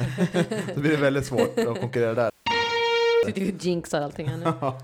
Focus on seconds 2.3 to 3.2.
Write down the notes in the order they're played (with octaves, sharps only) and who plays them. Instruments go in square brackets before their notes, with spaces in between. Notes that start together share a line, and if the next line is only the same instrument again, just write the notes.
[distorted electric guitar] A#4 A#5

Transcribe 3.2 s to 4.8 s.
Så du jinxar allting här nu.